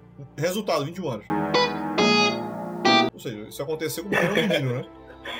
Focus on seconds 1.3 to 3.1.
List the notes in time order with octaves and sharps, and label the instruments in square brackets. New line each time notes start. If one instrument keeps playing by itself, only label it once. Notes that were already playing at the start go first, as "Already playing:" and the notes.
Already playing: [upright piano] E2 D#3 G#3
[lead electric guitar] B4
[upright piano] A#1 A#2 G#3 [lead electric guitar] G#4
[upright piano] B2 A#3 E4 [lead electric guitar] G4